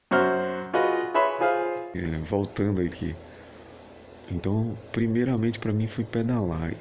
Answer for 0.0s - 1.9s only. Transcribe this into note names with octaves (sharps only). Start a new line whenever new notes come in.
F#2 F#4 C5 F6
F4 F#4 G#4 B4 D#5
G#4 B4 C#5 E5 B5 C6
F4 G#4 C5 F5